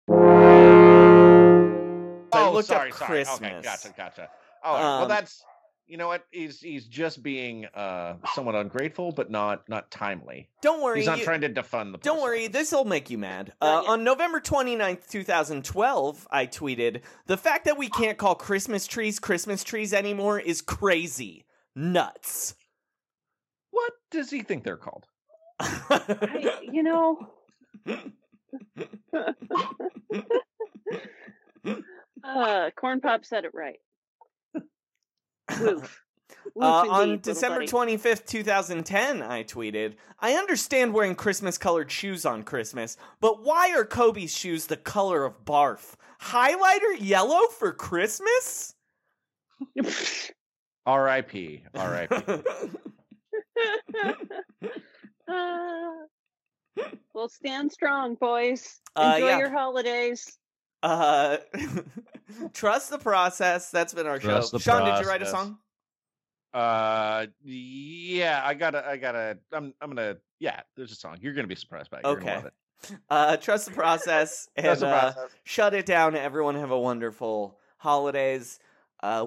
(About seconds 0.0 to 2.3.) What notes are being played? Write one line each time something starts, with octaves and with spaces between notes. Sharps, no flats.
G#2 F3